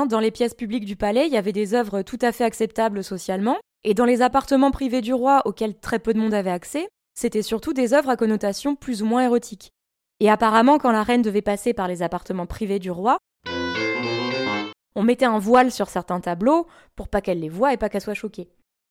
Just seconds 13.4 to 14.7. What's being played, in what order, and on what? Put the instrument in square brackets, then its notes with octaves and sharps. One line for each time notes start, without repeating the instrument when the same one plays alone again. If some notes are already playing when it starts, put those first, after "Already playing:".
[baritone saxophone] F2 [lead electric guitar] B4
[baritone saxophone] A2 [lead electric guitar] C5
[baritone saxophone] B2
[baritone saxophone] A#2 [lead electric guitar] C5
[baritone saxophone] B2
[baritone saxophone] C3 [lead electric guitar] C5
[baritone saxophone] G#2
[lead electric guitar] A4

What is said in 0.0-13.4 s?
dans les pièces publiques du palais, il y avait des œuvres tout à fait acceptables socialement, et dans les appartements privés du roi auxquels très peu de monde avait accès, c'était surtout des œuvres à connotation plus ou moins érotique. Et apparemment, quand la reine devait passer par les appartements privés du roi,